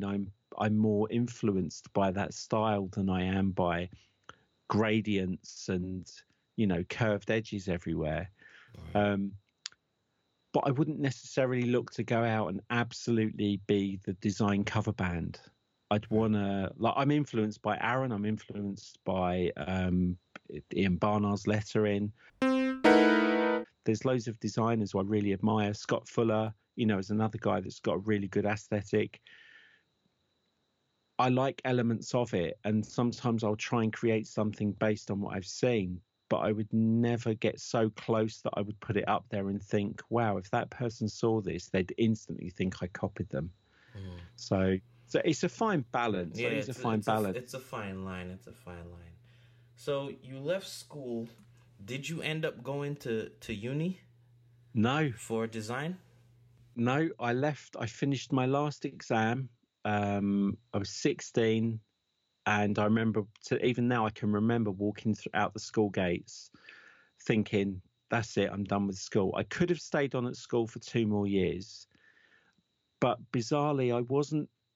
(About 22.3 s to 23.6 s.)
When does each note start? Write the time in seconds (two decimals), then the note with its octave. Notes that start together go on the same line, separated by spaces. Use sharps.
22.42 C4
22.84 A3 D#4 E4 A#4 B4 F#5